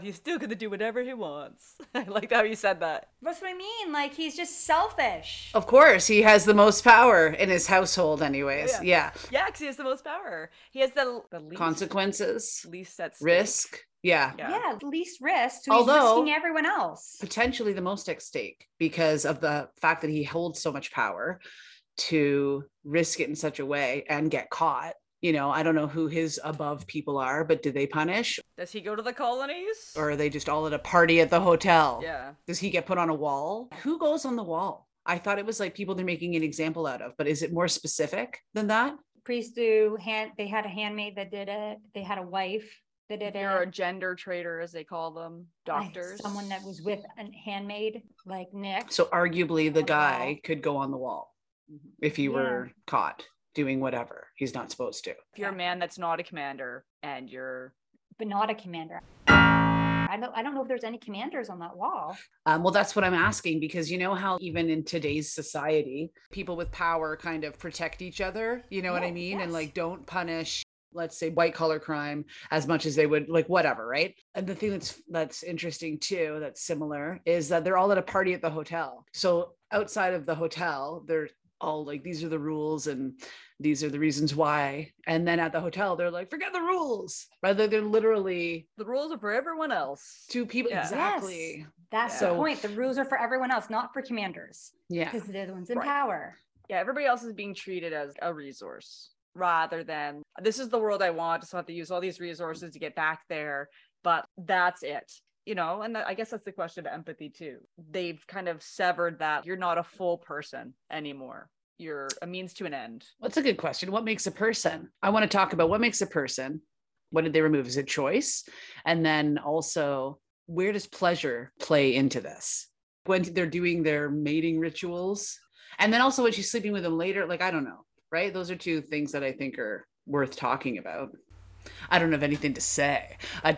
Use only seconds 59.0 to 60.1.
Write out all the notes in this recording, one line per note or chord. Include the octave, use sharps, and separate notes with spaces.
A1 F6 B6 F7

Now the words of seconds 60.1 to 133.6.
I don't. I don't know if there's any commanders on that wall. Um, well, that's what I'm asking because you know how even in today's society, people with power kind of protect each other. You know what I Yeah, mean? And like don't punish, let's say, white collar crime as much as they would like whatever, right? And the thing that's that's interesting too, that's similar, is that they're all at a party at the hotel. So outside of the hotel, they're all like these are the rules and these are the reasons why and then at the hotel they're like forget the rules rather they're literally the rules are for everyone else. two people Yeah. Yes. exactly That's So- the point. The rules are for everyone else, not for commanders, yeah because they're the ones in Right. power. Yeah, everybody else is being treated as a resource rather than this is the world I want. So I have to use all these resources to get back there, but that's it. You know, and I guess that's the question of empathy too. They've kind of severed that you're not a full person anymore. You're a means to an end. That's a good question. What makes a person? I want to talk about what makes a person. What did they remove? Is it choice? And then also, where does pleasure play into this? When they're doing their mating rituals, and then also when she's sleeping with him later, like I don't know, right? Those are two things that I think are worth talking about. I don't have anything to say. I'd